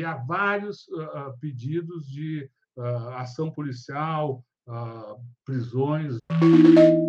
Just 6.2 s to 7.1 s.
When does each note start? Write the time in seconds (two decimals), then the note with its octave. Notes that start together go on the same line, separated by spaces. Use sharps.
6.30 E3
6.42 E4
6.53 B3 D#4
6.65 E4
6.76 E3 D#5